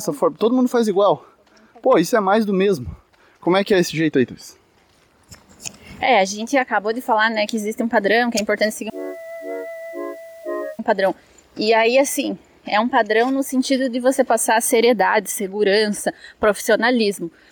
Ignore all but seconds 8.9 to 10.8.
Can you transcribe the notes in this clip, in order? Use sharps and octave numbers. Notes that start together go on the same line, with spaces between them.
D4 F#4 A#4 C#5 E5
D4 F#4 A#4 C#5
D4 F4 G#4 C#5
D4 F4 G#4 C#5 D#5
C#5